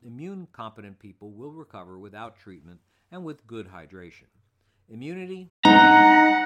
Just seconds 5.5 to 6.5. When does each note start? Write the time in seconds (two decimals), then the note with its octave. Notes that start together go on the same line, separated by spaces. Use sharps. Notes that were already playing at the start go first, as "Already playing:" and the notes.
5.65 D#4 F#5 A#5